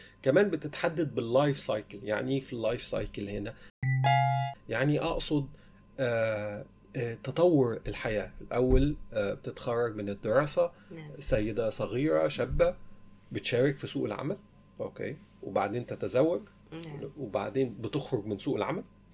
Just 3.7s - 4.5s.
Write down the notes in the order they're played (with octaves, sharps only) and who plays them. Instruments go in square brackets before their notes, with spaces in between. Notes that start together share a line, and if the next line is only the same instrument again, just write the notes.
[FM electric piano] C3 B6
[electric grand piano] F5 G#5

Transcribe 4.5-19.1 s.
يعني أقصد آه، تطور الحياة. الأول آه، بتتخرج من الدراسة نعم. سيدة صغيرة شابة بتشارك في سوق العمل. okay. وبعدين تتزوج. نعم. وبعدين بتخرج من سوق العمل.